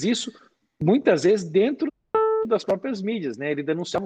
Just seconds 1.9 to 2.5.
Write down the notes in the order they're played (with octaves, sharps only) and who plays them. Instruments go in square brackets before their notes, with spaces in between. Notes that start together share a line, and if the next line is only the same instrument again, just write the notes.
[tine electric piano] A4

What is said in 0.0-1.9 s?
isso muitas vezes dentro